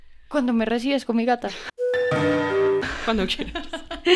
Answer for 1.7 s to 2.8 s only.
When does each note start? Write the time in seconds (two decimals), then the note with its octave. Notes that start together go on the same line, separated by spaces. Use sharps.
1.79 B4
1.94 A6
2.11 G2 D#3
2.50 G4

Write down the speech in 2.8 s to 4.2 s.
Cuando quieras.